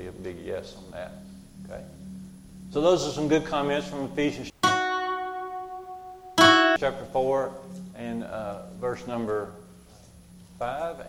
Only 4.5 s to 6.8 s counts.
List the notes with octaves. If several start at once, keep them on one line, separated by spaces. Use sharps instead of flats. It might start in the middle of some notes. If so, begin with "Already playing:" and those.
F#4
E4 F#4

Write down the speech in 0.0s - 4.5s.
be a big yes on that. Okay. So those are some good comments from Ephesians